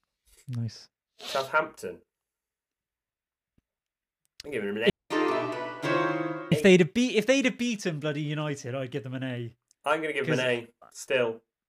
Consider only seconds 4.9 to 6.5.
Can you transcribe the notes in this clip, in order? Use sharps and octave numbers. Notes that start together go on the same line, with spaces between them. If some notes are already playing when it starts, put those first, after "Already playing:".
D4 D#4 F4 G4 A4
B2 E5
B4
D#3 E4 F4 C5 C#5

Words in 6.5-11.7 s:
If they'd have beat, if they'd have beaten bloody United, I'd give them an A. I'm going to give them an A still